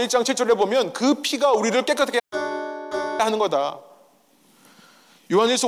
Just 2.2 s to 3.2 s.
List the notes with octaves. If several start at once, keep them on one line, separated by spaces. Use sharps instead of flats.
G#3 D4 F#4
G#3 D4 F#4